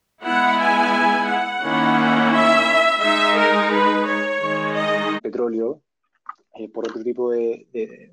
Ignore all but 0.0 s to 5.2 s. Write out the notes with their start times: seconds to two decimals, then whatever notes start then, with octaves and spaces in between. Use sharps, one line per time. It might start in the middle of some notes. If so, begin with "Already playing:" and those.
0.24 G#3 B3 E4 F#5
0.59 G#5
1.27 F#5
1.62 D#3 A#3 C#4 E4
2.33 E5
3.01 G#3 D#4 E5
3.36 A#4
3.72 B4
4.06 C#5
4.41 D#3 G#3 D#4
4.75 D#5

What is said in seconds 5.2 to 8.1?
petróleo eh, por otro tipo de,